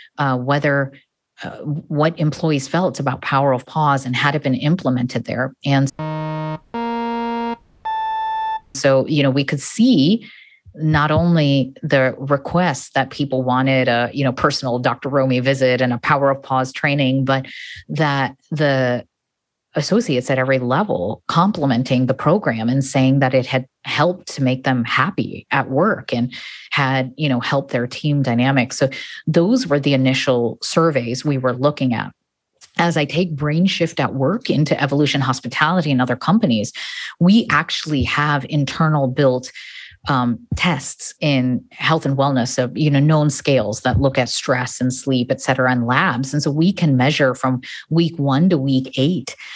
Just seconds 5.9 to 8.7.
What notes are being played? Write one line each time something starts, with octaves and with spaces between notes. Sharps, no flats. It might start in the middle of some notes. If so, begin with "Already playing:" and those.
D#3
A#3
A5